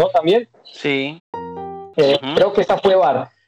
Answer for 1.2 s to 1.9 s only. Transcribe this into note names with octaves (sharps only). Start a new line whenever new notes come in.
F2 A#4 A#5
G4 G5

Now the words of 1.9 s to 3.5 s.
Eh, creo que esta fue bar.